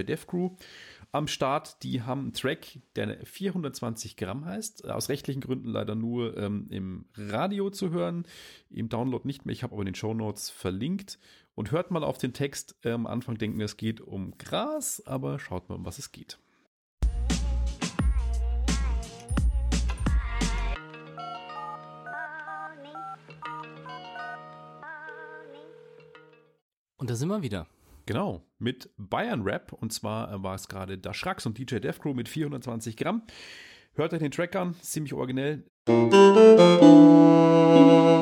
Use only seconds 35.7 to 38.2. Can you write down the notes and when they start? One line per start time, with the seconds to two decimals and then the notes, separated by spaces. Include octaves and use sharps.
35.88 A#2 E4
36.12 G3
36.36 A3
36.58 F3
36.81 E3 D4
37.76 C#4